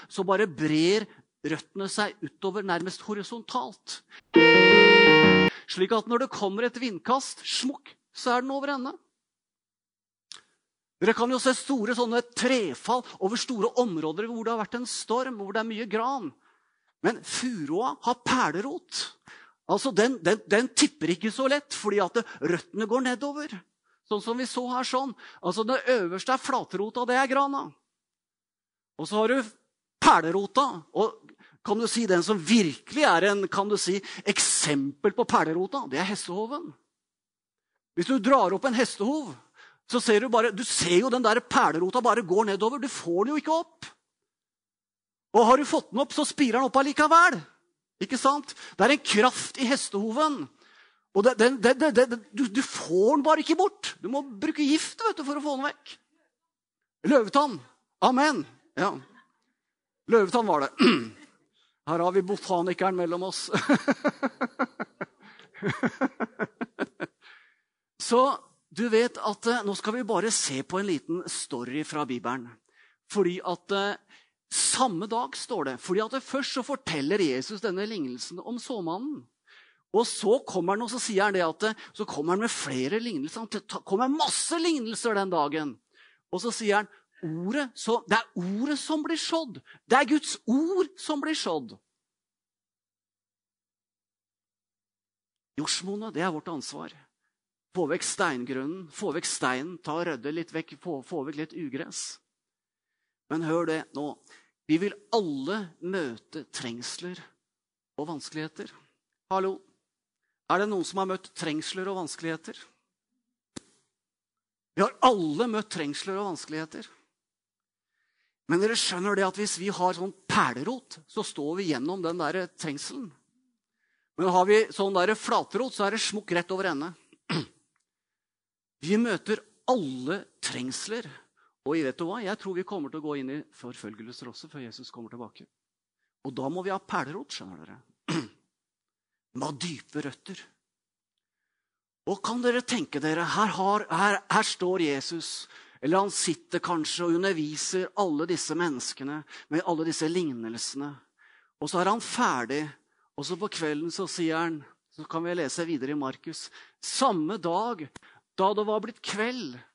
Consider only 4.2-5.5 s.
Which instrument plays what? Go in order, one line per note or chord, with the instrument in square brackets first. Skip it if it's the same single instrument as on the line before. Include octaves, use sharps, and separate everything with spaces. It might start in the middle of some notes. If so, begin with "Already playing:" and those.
[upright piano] E3 [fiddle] A#4
[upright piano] F#3
G#3
D#3
F#2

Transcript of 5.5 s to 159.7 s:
Slik at når det kommer et vindkast, smukk, så er den over ende. Dere kan jo se store sånne trefall over store områder hvor det har vært en storm, hvor det er mye gran. Men furoa har perlerot. Altså, den, den, den, tipper ikke så lett fordi at røttene går nedover. Sånn som vi så her. sånn. Altså, Det øverste er flatrota, det er grana. Og så har du perlerota. Og kan du si den som virkelig er en kan du si, eksempel på perlerota, det er hestehoven. Hvis du drar opp en hestehov så ser du bare, du ser jo den der perlerota bare går nedover. Du får den jo ikke opp. Og har du fått den opp, så spirer den opp allikevel. Ikke sant? Det er en kraft i hestehoven. Og det, det, det, du, du, får den bare ikke bort. Du må bruke gift du, for å få den vekk. Løvetann. Amen. Ja. Løvetann var det. Her har vi botanikeren mellom oss. så du vet at eh, Nå skal vi bare se på en liten story fra Bibelen. Fordi at eh, Samme dag, står det. fordi at Først så forteller Jesus denne lignelsen om såmannen. Og så kommer han og så sier han det at så kommer han med flere lignelser. Han kommer masse lignelser den dagen. Og så sier han ordet, så, det er ordet som blir sådd. Det er Guds ord som blir sådd. Jordsmonnet, det er vårt ansvar. Få vekk steingrunnen, få vekk steinen, ta og rydde litt vekk, få, få vekk litt ugress. Men hør det nå. Vi vil alle møte trengsler og vanskeligheter. Hallo? Er det noen som har møtt trengsler og vanskeligheter? Vi har alle møtt trengsler og vanskeligheter. Men dere skjønner det at hvis vi har sånn perlerot, så står vi gjennom den der trengselen. Men har vi sånn der flatrot, så er det smukk rett over ende. Vi møter alle trengsler. Og vet du hva? jeg tror vi kommer til å gå inn i forfølgelser også før Jesus kommer tilbake. Og da må vi ha perlerot, skjønner dere. Må dype røtter. Og kan dere tenke dere, her, har, her, her står Jesus, eller han sitter kanskje og underviser alle disse menneskene med alle disse lignelsene. Og så er han ferdig, og så på kvelden så sier han så kan vi lese videre i Markus. Samme dag da det var blitt kveld,